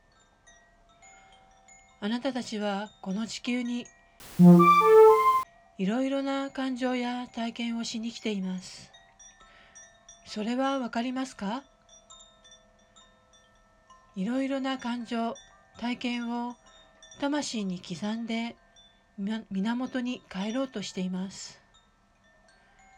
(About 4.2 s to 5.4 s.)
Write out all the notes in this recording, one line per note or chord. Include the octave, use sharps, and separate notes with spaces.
F3
D6
A4
C6